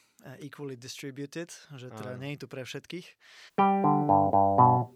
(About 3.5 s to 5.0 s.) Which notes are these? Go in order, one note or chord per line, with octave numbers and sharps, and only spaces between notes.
G3 G4 G5
D3
G2
G2
B2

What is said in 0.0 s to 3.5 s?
equally distributed, že teda nie je tu pre všetkých.